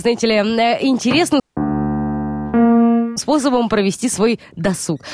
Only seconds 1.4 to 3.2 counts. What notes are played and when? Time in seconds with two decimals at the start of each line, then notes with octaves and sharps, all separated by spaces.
1.57 D2
2.54 A#3